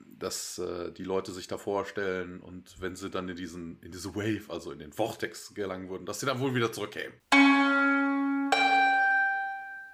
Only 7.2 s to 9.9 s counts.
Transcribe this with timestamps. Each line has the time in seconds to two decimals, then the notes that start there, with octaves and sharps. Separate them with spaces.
7.32 C#4
8.52 G5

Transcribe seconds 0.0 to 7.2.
dass äh, die Leute sich da vorstellen und wenn sie dann in diesen, in diese Wave, also in den Vortex gelangen würden, dass sie dann wohl wieder zurückkämen.